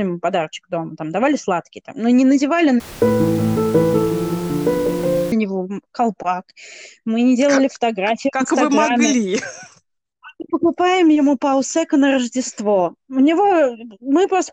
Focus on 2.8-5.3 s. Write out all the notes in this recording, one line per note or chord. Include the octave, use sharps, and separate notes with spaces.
A2 B4
E3
A2
A2 A4
E3 B4
E3 A4
F3
F3
D3
B3 B4
F3 B4
D3 C5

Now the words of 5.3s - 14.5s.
него колпак, мы не делали как, фотографии Как вы могли? покупаем ему паусека на Рождество. У него, мы просто